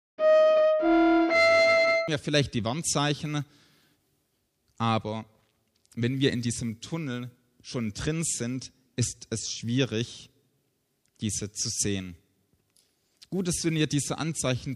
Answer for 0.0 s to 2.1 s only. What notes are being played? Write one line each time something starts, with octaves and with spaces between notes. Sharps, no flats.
D#5
E4 F5
E5 C7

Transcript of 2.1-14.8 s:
wir vielleicht die Warnzeichen, aber wenn wir in diesem Tunnel schon drin sind, ist es schwierig, diese zu sehen. Gut ist, wenn wir diese Anzeichen